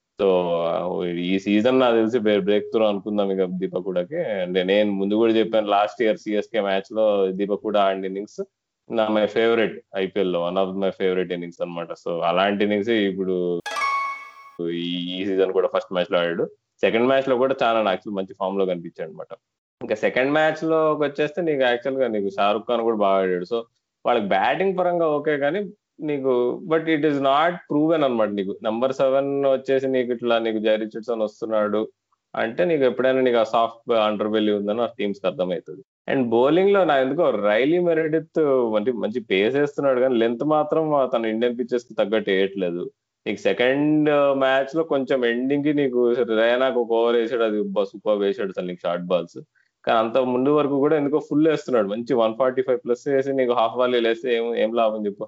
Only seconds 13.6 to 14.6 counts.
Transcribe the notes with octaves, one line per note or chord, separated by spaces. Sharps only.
G#5
E5
D6
C#6